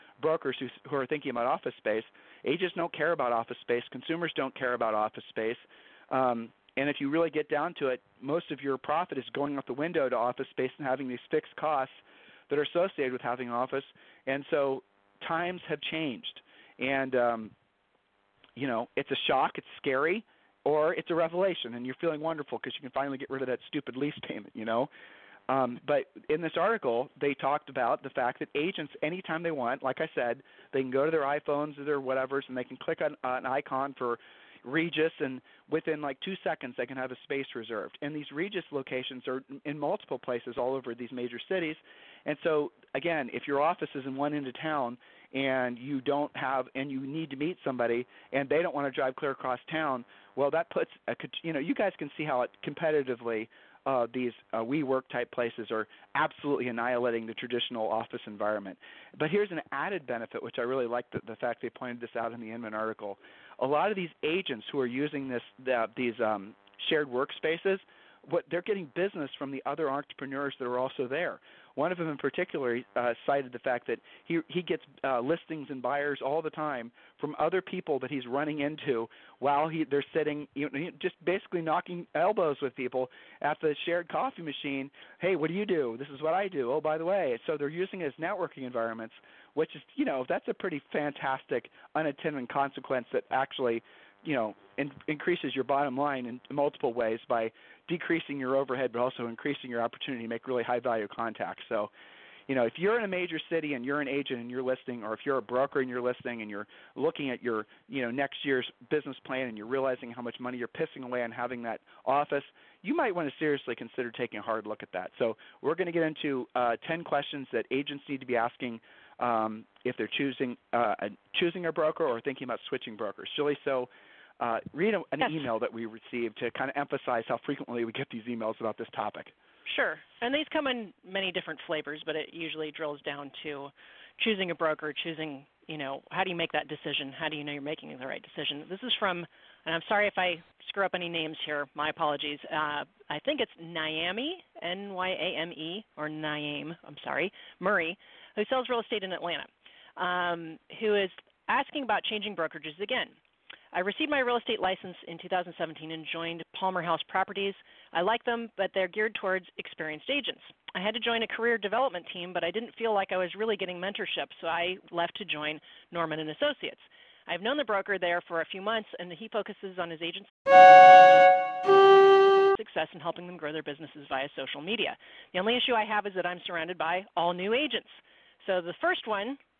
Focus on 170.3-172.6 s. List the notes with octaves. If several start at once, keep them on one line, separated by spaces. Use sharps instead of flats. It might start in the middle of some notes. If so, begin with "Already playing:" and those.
C#5 F#5
G4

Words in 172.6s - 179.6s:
success and helping them grow their businesses via social media. The only issue I have is that I'm surrounded by all new agents. So the first one